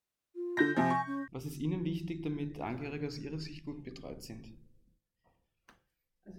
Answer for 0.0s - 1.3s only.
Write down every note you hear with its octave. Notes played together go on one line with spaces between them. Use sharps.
F4
D3 G6 A#6
C3 F3 G#5
C#6
C#4